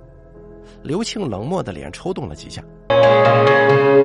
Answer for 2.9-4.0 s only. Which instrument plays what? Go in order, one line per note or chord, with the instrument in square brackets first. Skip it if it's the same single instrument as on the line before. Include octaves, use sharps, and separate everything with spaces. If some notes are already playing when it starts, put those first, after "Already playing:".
Already playing: [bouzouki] A#2 C#4
G#3
A#2
C#3
C#3